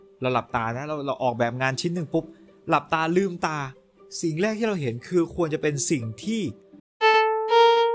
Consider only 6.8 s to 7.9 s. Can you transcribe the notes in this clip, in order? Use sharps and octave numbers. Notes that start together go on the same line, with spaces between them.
A4
A#4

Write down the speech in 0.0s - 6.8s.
เราหลับตานะเราเราออกแบบงานชิ้นหนึ่งปุ๊บหลับตาลืมตาสิ่งแรกที่เราเห็นคือควรจะเป็นสิ่งที่